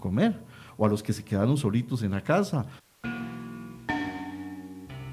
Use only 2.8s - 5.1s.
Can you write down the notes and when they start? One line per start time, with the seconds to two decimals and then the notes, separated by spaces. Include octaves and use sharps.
3.04 B1 E3 A#3
3.89 F#2 C#4 D4 F#5
4.89 C2 C3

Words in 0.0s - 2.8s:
comer o a los que se quedaron solitos en la casa